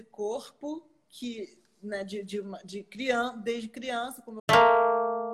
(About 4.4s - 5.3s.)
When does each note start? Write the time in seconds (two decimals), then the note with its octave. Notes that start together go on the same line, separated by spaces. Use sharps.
4.49 A3 A#3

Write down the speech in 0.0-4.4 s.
corpo que, né, de, de, de criança, desde criança, como